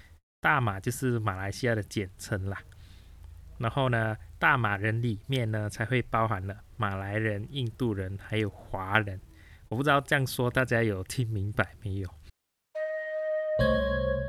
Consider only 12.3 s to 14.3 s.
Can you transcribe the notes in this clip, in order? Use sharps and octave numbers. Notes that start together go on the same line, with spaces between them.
D#5
C2 A3 C5 C#5 G#6